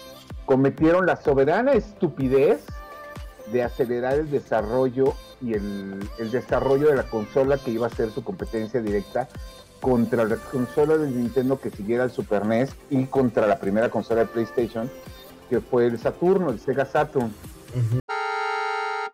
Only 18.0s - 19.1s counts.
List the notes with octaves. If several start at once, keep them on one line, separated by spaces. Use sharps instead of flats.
G#4 A4 G5 A#5 F6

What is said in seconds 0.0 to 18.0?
Cometieron la soberana estupidez de acelerar el desarrollo y el, desarrollo de la consola que iba a ser su competencia directa contra la consola de Nintendo que siguiera el Super NES y contra la primera consola de PlayStation que fue el Saturno, el Sega Saturn.